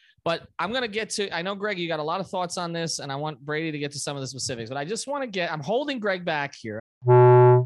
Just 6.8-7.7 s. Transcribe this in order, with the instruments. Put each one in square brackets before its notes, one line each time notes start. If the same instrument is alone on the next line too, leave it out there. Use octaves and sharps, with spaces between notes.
[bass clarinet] B2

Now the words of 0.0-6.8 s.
But I'm going to get to, I know, Greg, you got a lot of thoughts on this, and I want Brady to get to some of the specifics, but I just want to get, I'm holding Greg back here.